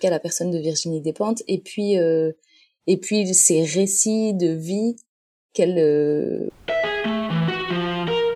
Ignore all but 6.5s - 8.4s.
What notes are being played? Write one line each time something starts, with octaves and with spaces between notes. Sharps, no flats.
E5
G#4
A3
E3
F#4
F3
A#4